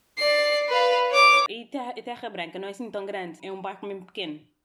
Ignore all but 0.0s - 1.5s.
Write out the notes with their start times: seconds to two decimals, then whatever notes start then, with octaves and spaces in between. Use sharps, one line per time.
0.18 D5 C7
0.69 B4 F5
1.11 C#5 D6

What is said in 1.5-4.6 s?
E Terra, Terra Branca não é assim tão grande, é um bairro mesmo pequeno.